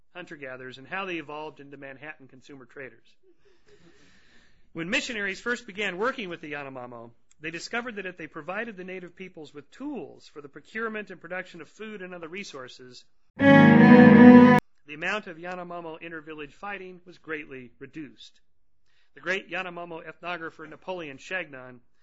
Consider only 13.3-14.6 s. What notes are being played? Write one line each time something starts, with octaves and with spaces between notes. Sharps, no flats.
G#2 D#3 F#3 A#3 C#4
B3
B3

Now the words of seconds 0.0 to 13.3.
hunter-gatherers, and how they evolved into Manhattan consumer traders. When missionaries first began working with the Yanomamo, they discovered that if they provided the native peoples with tools for the procurement and production of food and other resources,